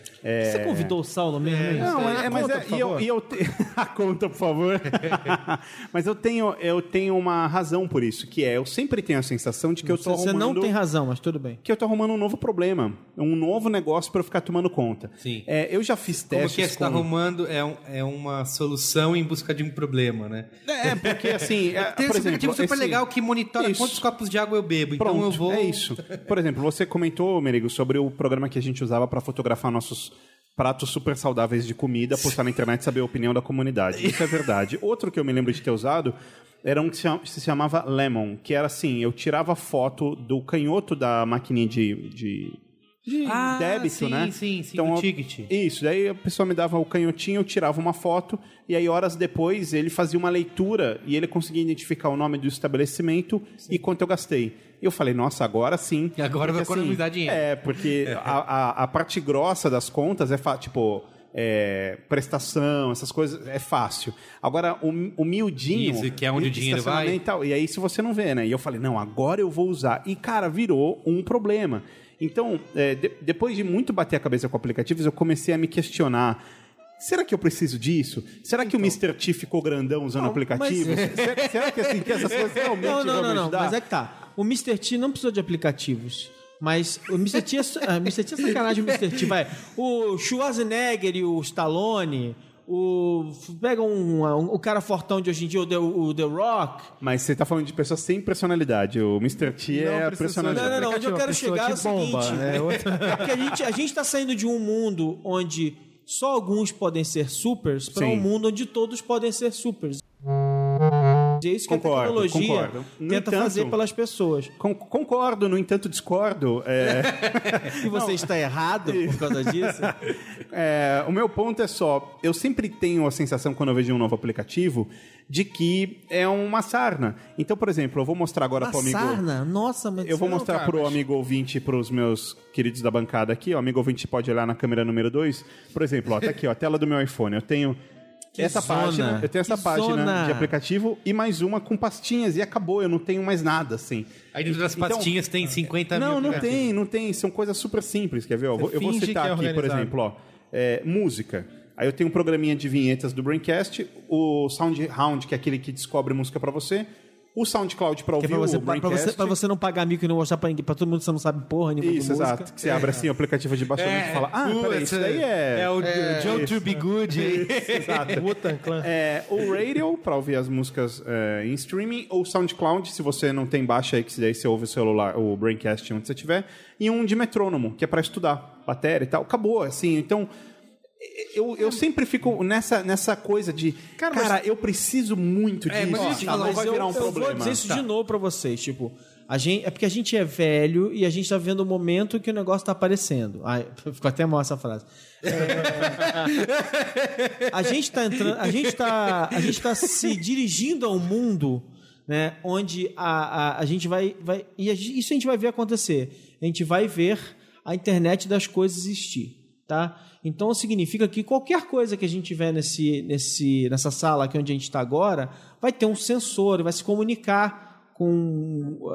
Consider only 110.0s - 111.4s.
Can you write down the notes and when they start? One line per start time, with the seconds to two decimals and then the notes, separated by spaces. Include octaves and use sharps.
110.22 C#3
110.79 D#3
110.91 D3
111.02 C#3
111.14 D3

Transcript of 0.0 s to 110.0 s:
É, Você convidou o Saulo mesmo? hein? Não, é, A mas conta, é, por e eu, e eu te... a conta, por favor. mas eu tenho, eu tenho uma razão por isso, que é eu sempre tenho a sensação de que eu tô Você arrumando não tem razão, mas tudo bem. que eu tô arrumando um novo problema, um novo negócio para eu ficar tomando conta. Sim. É, eu já fiz Como testes que é que você tá com- arrumando é, um- é uma solução em busca de um problema, né? É, porque assim, é, Tem por esse aplicativo exemplo, super esse- legal que monitora Isso. quantos copos de água eu bebo. Pronto, então eu vou. é isso. Por exemplo, você comentou, Merigo, sobre o programa que a gente usava para fotografar nossos pratos super saudáveis de comida, postar na internet saber a opinião da comunidade. Isso é verdade. Outro que eu me lembro de ter usado era um que se chamava Lemon, que era assim, eu tirava foto do canhoto da maquininha de, de, de Ah, débito, sim, né? sim, sim, então, eu- ticket. Isso, daí a pessoa me dava o canhotinho, eu tirava uma foto, e aí horas depois ele fazia uma leitura e ele conseguia identificar o nome do estabelecimento e quanto eu gastei. E eu falei, nossa, agora sim. E agora eu vou Porque, economizar dinheiro. É, porque a, a, a parte grossa das contas é tipo. é, prestação, essas coisas, é fácil. Agora, o, o miudinho. Isso, que é onde o dinheiro vai. e tal, E aí, se você não vê, né? E eu falei, não, agora eu vou usar. E, cara, virou um problema. Então, é, de- depois de muito bater a cabeça com aplicativos, eu comecei a me questionar. Será que eu preciso disso? Será que o Mr. T ficou grandão usando aplicativos? Será, será que, assim, que essas coisas realmente Não, não, vão não, me não. ajudar? Mas é que tá. O Mr. T não precisou de aplicativos. Mas o Mr. T é, ah, Mr. T é sacanagem, o Mr. T, vai. O Schwarzenegger e o Stallone, o. Pega um, um- o cara fortão de hoje em dia, o The, o The Rock. Mas você tá falando de pessoas sem personalidade. O Mr. T é a personalidade. Não, não, não. Onde eu quero chegar é o que bomba, seguinte. é porque a gente, a gente tá saindo de um mundo onde só alguns podem ser supers para um mundo onde todos podem ser supers.